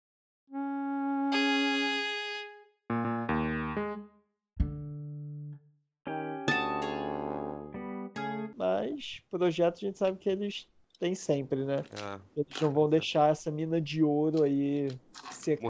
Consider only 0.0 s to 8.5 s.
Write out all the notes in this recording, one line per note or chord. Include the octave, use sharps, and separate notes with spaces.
C#4
G#4
A#2
A#2
D#2
G#3
D3
D#3 C#4 G4 G5
D2 F#4 A5 D#6
G#4 C#5
G3 B3
C#3 A3 G#4 F6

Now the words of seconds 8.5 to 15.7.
mas projetos a gente sabe que eles tem sempre, né? Ah. Eles não vão deixar essa mina de ouro aí secar